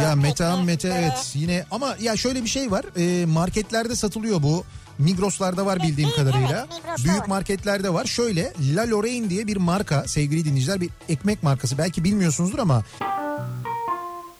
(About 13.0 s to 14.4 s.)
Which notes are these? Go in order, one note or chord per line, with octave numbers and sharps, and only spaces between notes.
G4
D4
B1
A#4
F4